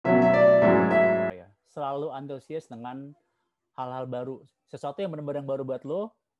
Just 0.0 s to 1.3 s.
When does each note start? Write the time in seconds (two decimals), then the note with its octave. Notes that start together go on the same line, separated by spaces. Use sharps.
0.04 B2 F#3 C#4 E5
0.22 E5
0.33 D5
0.62 G#2 F#3 C#4 E4 E5
0.91 E5